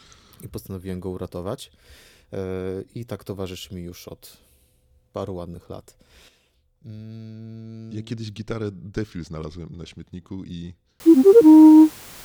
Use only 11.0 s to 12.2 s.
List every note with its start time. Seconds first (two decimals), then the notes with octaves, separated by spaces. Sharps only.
11.06 E4
11.15 C4
11.25 G4
11.34 A#4
11.43 D#4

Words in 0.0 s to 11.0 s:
i postanowiłem go uratować. E, I tak towarzyszy mi już od paru ładnych lat. Mm. Ja kiedyś gitarę Defil znalazłem na śmietniku i